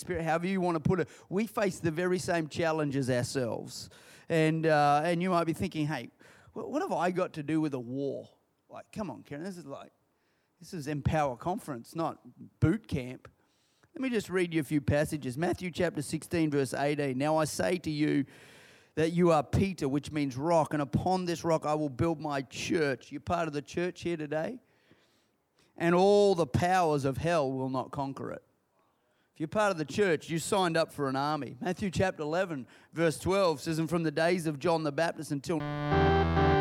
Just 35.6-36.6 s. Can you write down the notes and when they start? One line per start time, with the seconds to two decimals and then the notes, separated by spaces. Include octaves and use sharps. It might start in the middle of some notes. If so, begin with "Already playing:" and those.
Already playing: D3
35.91 E2 G4
36.36 D3 G4